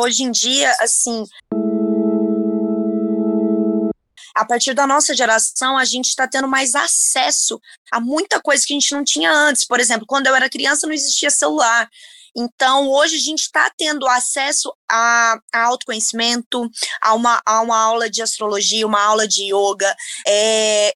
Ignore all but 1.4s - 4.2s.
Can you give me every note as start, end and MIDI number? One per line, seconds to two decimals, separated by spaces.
1.52 3.91 56
1.52 3.91 57
1.52 3.91 64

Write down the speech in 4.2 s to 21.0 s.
a partir da nossa geração, a gente está tendo mais acesso a muita coisa que a gente não tinha antes. Por exemplo, quando eu era criança não existia celular. Então, hoje a gente está tendo acesso a, a, autoconhecimento, a uma, a uma aula de astrologia, uma aula de yoga, é,